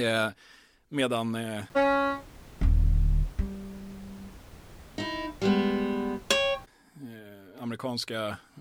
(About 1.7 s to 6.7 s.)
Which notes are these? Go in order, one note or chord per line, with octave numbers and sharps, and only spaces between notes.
C#4
D#1 D3
G3
D#4 E4
G3 G#3 B3
C#5 G5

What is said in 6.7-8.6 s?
Eh, amerikanska eh,